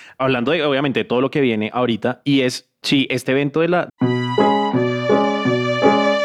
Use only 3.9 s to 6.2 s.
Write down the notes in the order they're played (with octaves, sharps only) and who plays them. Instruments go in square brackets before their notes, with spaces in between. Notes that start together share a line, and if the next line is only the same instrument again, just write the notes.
[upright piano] B2 [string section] B5
[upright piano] G#3 C#4 G#4
[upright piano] B2 [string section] D5
[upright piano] G#3 C#4 G#4
B2
G#3 C#4 G#4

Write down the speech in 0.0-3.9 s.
hablando de obviamente todo lo que viene ahorita y es si este evento de la